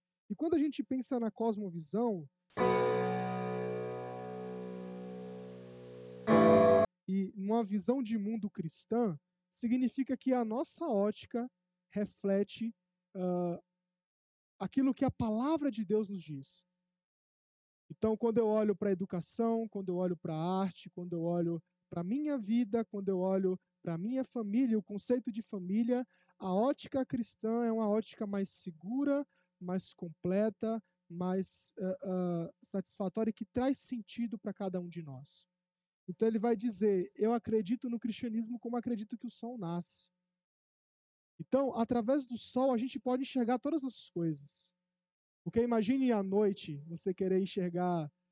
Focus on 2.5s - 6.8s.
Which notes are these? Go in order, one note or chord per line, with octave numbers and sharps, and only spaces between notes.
B1 B2 B3
A1 G2 E3 A3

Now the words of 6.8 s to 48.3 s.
e numa visão de mundo cristã, significa que a nossa ótica reflete uh, aquilo que a palavra de Deus nos diz. Então, quando eu olho para a educação, quando eu olho para a arte, quando eu olho para a minha vida, quando eu olho para a minha família, o conceito de família, a ótica cristã é uma ótica mais segura, mais completa, mais uh, uh, satisfatória que traz sentido para cada um de nós. Então ele vai dizer: Eu acredito no cristianismo como acredito que o sol nasce. Então, através do sol, a gente pode enxergar todas as coisas. Porque imagine à noite você querer enxergar,